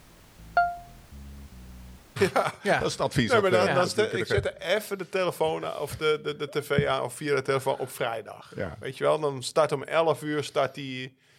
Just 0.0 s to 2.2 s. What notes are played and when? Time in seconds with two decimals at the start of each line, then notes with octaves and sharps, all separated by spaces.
0.38 A1
0.57 F5
0.76 E1
1.11 C#2
1.51 B1